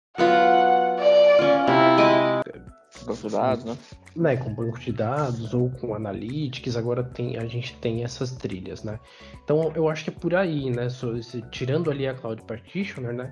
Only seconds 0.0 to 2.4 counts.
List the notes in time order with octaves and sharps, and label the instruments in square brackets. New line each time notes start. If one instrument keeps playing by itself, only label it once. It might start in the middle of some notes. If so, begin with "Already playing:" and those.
[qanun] F#3 B3 F4 [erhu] F#5
[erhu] D5
[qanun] C#4 F4
[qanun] C3 [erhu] E4
[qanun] G#3 D#5 D6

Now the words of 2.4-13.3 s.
banco de dados, né? né? Com banco de dados ou com analytics, agora tem, a gente tem essas trilhas, né? Então eu acho que é por aí, né? So, tirando ali a Cloud Partitioner, né?